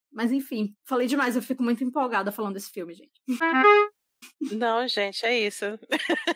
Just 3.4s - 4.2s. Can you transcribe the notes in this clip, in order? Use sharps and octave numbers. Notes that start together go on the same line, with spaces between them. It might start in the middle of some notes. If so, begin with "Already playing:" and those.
E4
C4
G#4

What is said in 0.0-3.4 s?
Mas enfim, falei demais, eu fico muito empolgada falando desse filme, gente.